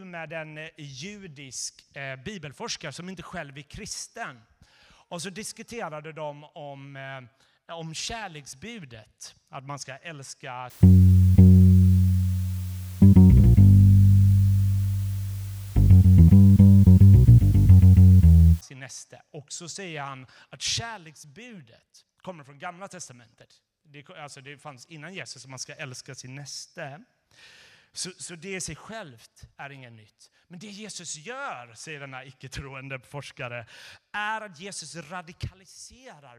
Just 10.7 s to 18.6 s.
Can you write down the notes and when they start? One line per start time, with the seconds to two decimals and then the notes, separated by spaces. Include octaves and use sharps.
10.83 F#2 F#3
11.38 F#2 F#3
13.02 G2 G3
13.15 F#2 F#3
13.30 B1 B2
13.37 G2
13.44 A#1 A#2
13.57 G1 G2
15.76 G1 G2
15.90 F#2
16.04 F#2
16.18 E2 E3
16.31 G2 G3
16.59 G2 G3
16.86 F#2 F#3
17.00 G2 G3
17.13 B1 B2
17.27 A#1 A#2
17.41 G1 G2
17.54 G1 G2
17.69 F#2
17.82 F#2
17.97 F#2
18.23 E2